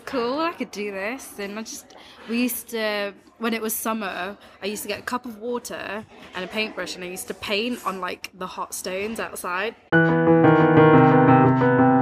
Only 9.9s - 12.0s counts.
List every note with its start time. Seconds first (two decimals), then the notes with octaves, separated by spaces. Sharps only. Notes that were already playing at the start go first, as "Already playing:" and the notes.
9.92 E3 F#6
10.09 B3
10.27 E3
10.44 D#3
10.60 B3
10.77 D#3
10.93 C3
11.11 B3
11.28 C3
11.44 C3
11.61 B3
11.78 C3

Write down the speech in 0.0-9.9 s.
cool. I could do this." And I just we used to when it was summer, I used to get a cup of water and a paintbrush, and I used to paint on like the hot stones outside.